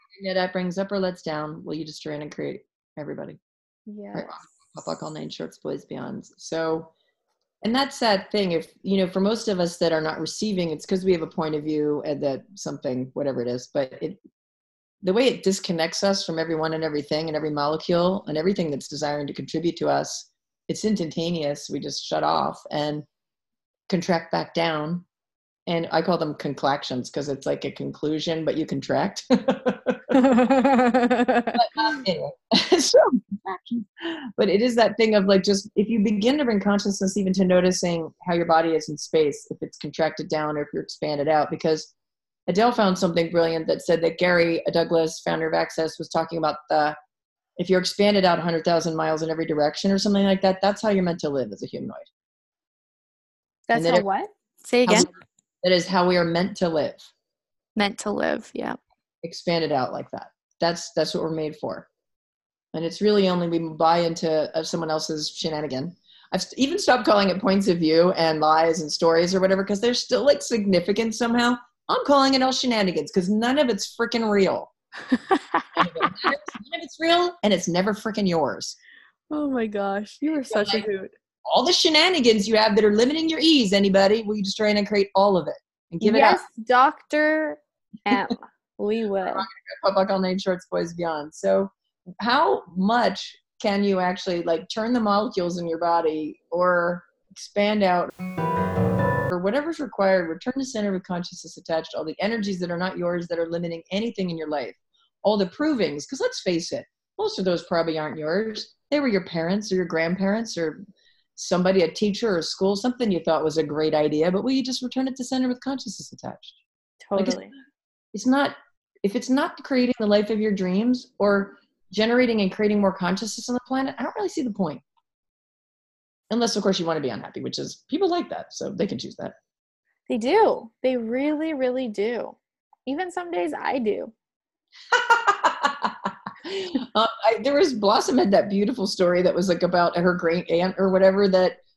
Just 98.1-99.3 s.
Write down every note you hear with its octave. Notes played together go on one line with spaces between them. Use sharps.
F#3 C#7 D#7
E3 A#3 E4 F4 G4 B4
F#2 G#4 G6 A#6
B1 E2 A2 C3 F#3
C#2 C#3 C4 B4 A6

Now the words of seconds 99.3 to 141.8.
or whatever's required? Return to sender with consciousness attached. All the energies that are not yours that are limiting anything in your life. All the provings, because let's face it, most of those probably aren't yours. They were your parents or your grandparents or somebody, a teacher or a school, something you thought was a great idea, but will you just return it to sender with consciousness attached? Like, it's- Totally. it's not if it's not creating the life of your dreams or generating and creating more consciousness on the planet i don't really see the point unless of course you want to be unhappy which is people like that so they can choose that They do. They really, really do. Even some days I do. uh, I, there was blossom had that beautiful story that was like about her great aunt or whatever that